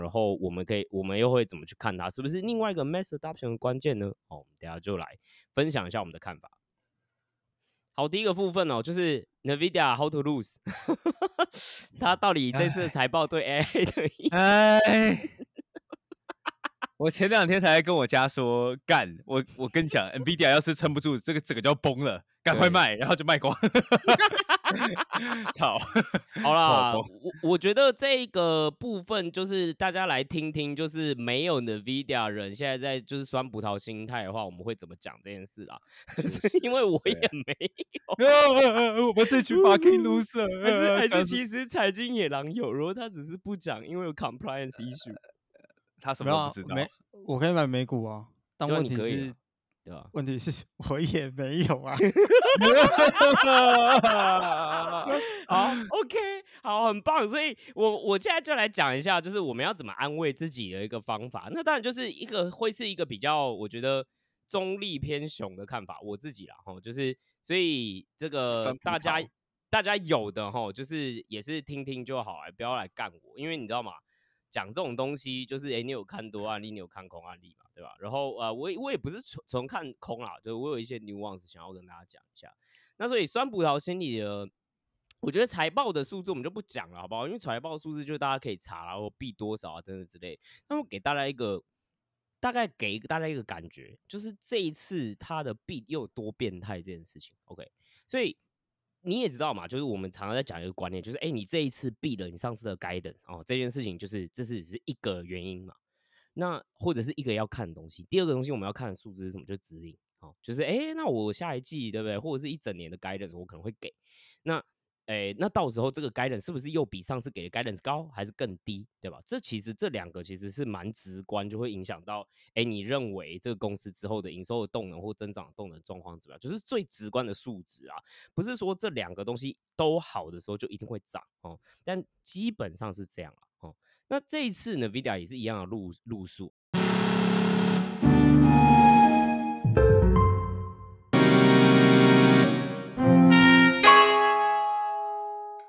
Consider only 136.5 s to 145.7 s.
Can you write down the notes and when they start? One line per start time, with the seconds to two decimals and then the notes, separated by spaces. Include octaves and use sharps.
136.74 F#3 A3
138.03 D2 B2 D4
138.45 A#3 G#5
139.03 D#4
139.65 A2
139.77 C2 A4 C5
139.90 G2
140.02 A#1 F#3
140.16 F#2 C6
141.13 C3 D#3 F#3 G3 A#3 C#4
142.98 C3 F3 C4
143.31 A#4
143.83 G#4 E5 C#6